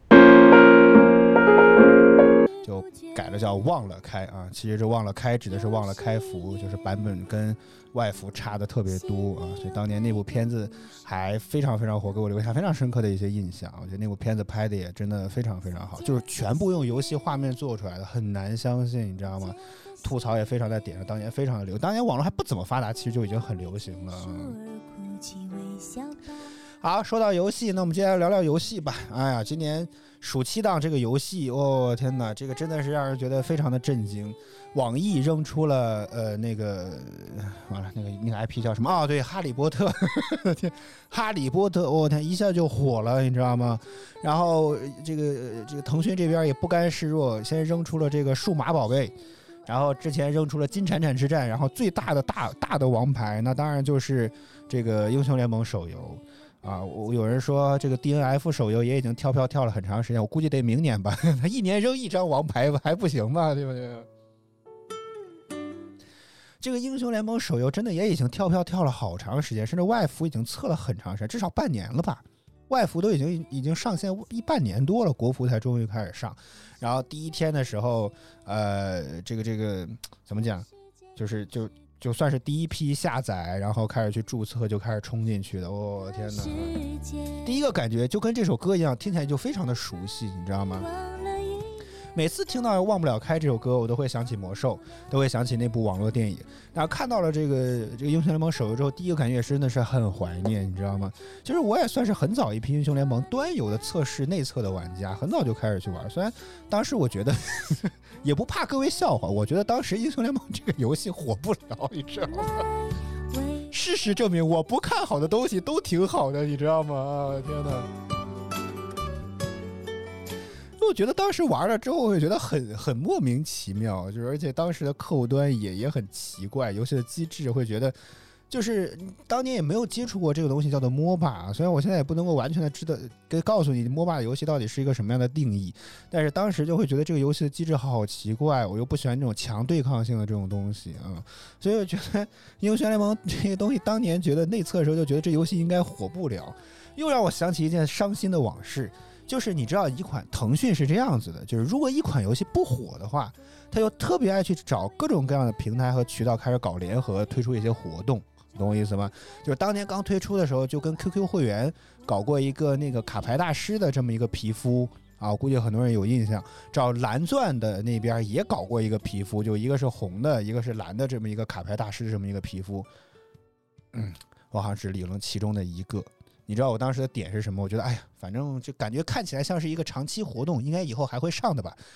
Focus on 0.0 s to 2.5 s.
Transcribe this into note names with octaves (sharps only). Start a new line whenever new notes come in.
F3 A#3 C#4 C5
A#4
F3 A#3 C#4
A#4
G#4
A#4
F3 A#3 C#4 C5
C#5